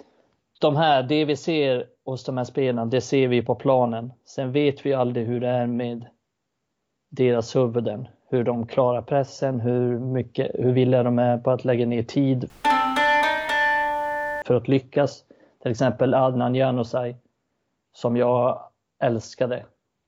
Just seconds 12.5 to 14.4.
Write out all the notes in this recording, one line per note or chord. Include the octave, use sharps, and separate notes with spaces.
D4
C4
D4
D#4
D4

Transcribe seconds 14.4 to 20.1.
för att lyckas. Till exempel Adnan Januzaj, som jag älskade.